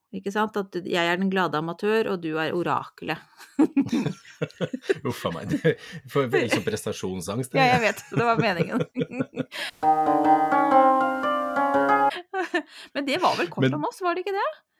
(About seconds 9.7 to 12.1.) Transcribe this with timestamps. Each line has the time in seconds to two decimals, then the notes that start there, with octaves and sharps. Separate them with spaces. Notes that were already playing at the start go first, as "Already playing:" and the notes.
9.83 D#3
10.06 D3
10.24 D#3
10.52 C#4
10.71 C4
11.01 F5
11.23 D5
11.56 C#4
11.74 C#3
11.89 G#4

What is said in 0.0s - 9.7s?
ikke sant? At jeg er den glade amatør, og du er orakelet. Uff a meg. Får veldig sånn prestasjonsangst. det. Ja, jeg vet, det var meningen.